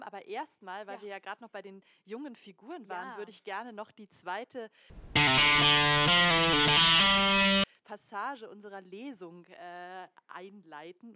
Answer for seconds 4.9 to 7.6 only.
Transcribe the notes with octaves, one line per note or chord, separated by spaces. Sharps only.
D3
C3
D3
D3
F3
E3
D3
D3
E3
G3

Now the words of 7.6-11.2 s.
Passage unserer Lesung äh, einleiten.